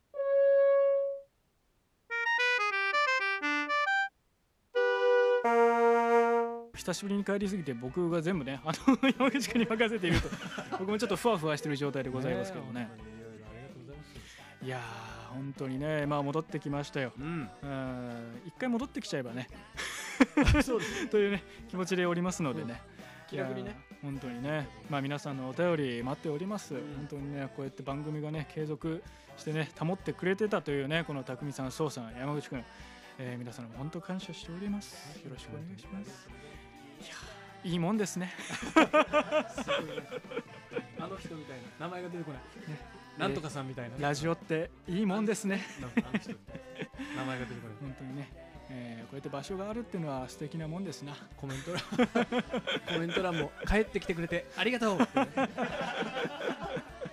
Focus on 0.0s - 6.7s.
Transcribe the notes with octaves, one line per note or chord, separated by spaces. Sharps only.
C#5
A#4
A#5
B4
G#4
G4
D5
C5
G4
D4
D5
G5
G4 B4
A#3 A#4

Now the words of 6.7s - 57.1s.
久しぶりに帰りすぎて僕が全部ねあの山口君に任せていると僕もちょっとふわふわしてる状態でございますけどね。本当にいやー本当にねまあ戻ってきましたよ。うん。うん。一回戻ってきちゃえばね。そうです というね気持ちでおりますのでね、気楽にね。本当にね。まあ皆さんのお便り待っております、ん。本当にねこうやって番組がね継続してね保ってくれてたというねこの匠さん宋さん山口君、えー皆さん本当感謝しております。よろしくお願いします。い。やーいいもんですね。あの人みたいな名前が出てこない、なんとかさんみたいな、ラジオっていいもんですね。名前が出てこない。本当にね、えーこうやって場所があるっていうのは素敵なもんですな。コメント欄。コメント欄も帰ってきてくれてありがとう。